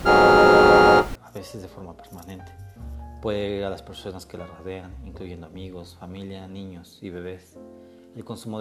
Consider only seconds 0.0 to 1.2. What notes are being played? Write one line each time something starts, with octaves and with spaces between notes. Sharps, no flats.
F2 G#2 B2 F#3 G#4 F6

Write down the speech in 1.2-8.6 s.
a veces de forma permanente, puede ir a las personas que la rodean, incluyendo amigos, familia, niños y bebés. El consumo